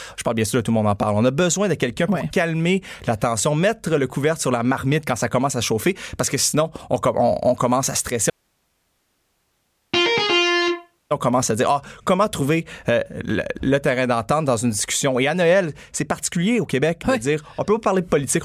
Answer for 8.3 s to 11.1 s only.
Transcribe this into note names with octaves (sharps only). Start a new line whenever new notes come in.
F4
A#4
G#4
F4